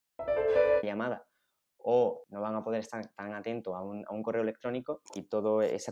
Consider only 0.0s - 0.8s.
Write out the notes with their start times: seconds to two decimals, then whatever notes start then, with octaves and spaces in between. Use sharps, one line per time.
0.19 E5
0.28 D5
0.36 A4 C5
0.56 B4 D5